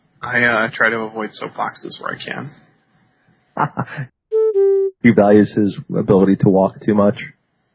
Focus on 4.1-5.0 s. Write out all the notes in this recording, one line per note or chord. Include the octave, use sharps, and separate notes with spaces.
A4
G4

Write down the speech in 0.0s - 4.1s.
I uh, try to avoid soapboxes where I can.